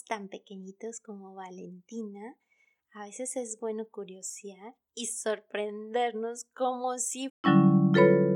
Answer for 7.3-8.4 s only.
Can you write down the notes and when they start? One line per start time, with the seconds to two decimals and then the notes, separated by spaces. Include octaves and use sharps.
7.44 D3 F#3 G3 C#4 E4
7.94 F4 A4 B4 C#5 B5